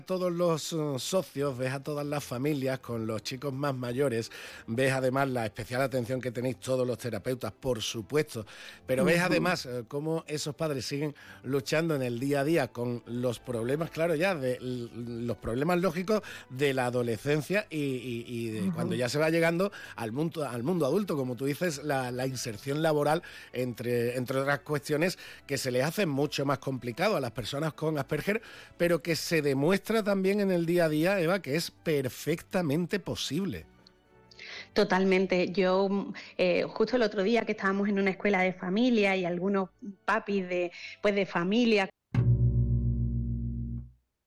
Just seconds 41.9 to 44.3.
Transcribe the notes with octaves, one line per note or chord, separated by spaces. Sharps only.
B1 A#2